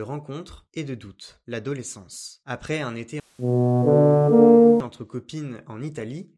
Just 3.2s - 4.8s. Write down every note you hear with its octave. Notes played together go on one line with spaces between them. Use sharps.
B2
D3
A#3